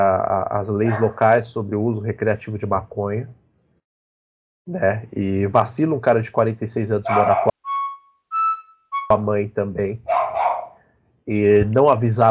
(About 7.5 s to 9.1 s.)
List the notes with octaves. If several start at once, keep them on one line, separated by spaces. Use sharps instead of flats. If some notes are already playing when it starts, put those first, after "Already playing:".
C#6
E6
C#6